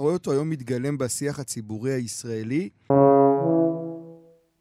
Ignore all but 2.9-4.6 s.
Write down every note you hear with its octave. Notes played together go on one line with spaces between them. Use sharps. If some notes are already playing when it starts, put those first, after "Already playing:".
Already playing: C#3
E3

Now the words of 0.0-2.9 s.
רואה אותו היום מתגלם בשיח הציבורי הישראלי,